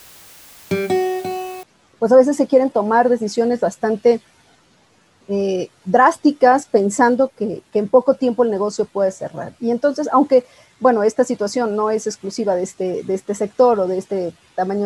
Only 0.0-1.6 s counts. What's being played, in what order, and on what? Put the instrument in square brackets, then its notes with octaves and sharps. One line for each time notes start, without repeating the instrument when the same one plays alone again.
[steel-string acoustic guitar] G3
F#4
F#4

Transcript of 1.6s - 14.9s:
pues a veces se quieren tomar decisiones bastante eh, drásticas pensando que, que, en poco tiempo el negocio puede cerrar. Y entonces, aunque bueno, esta situación no es exclusiva de este, de este sector o de este tamaño